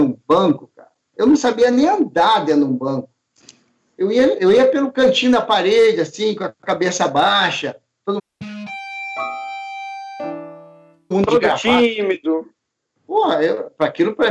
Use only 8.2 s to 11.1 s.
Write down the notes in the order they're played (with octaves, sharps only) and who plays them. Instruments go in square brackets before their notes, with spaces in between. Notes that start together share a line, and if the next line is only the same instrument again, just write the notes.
[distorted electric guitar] G#3
G5
[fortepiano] E5 C#6 D#6
E3 D4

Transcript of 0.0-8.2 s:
um banco, cara, eu não sabia nem andar dentro de um banco. Eu ia, eu ia pelo cantinho da parede, assim, com a cabeça baixa, todo